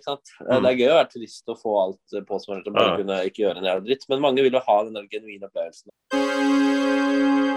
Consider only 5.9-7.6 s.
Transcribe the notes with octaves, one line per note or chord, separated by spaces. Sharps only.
C#4 G#4 C5 G6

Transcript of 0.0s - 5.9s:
ikke sant. Eh, Mm. Det er gøy å være turist og få alt eh, påsmurt og bare Ja. kunne ikke gjøre en jævla dritt, men mange vil jo ha den genuine opplevelsen